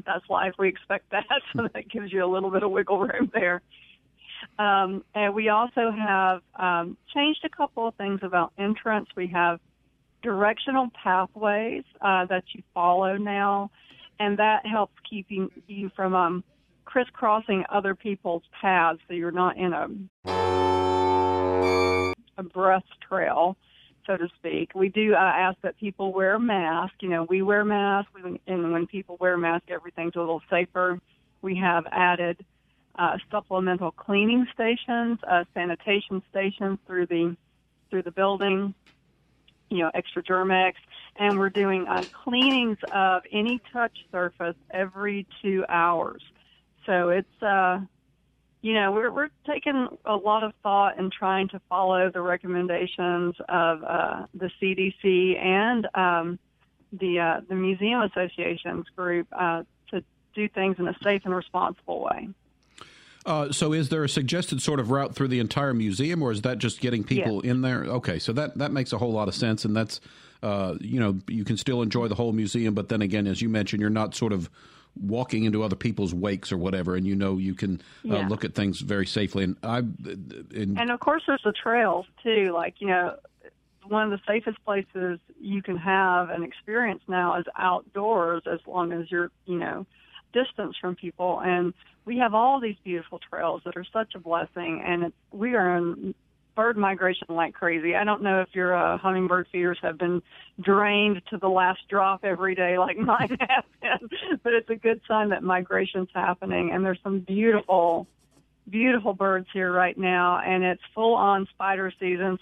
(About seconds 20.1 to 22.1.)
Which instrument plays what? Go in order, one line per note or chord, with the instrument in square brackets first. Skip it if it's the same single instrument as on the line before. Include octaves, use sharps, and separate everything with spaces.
[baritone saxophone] F#2 [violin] A4
[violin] D6 C#7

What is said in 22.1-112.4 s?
a breath trail, so to speak. We do uh, ask that people wear a mask. You know, we wear masks, and when people wear masks, everything's a little safer. We have added uh, supplemental cleaning stations, uh, sanitation stations through the through the building. You know, extra Germ-X, and we're doing uh, cleanings of any touch surface every two hours. So it's uh, you know, we're we're taking a lot of thought and trying to follow the recommendations of uh, the CDC and um, the uh, the Museum Associations group uh, to do things in a safe and responsible way. Uh, so, is there a suggested sort of route through the entire museum, or is that just getting people in there? Okay, so that that makes a whole lot of sense, and that's uh, you know you can still enjoy the whole museum, but then again, as you mentioned, you're not sort of walking into other people's wakes or whatever, and you know you can uh, look at things very safely. And I, and, and of course, there's the trails too. Like you know, one of the safest places you can have an experience now is outdoors, as long as you're you know distance from people. And we have all these beautiful trails that are such a blessing, and it's, we are in bird migration like crazy. I don't know if your uh, hummingbird feeders have been drained to the last drop every day like mine have been, but it's a good sign that migration's happening. And there's some beautiful, beautiful birds here right now, and it's full on spider season.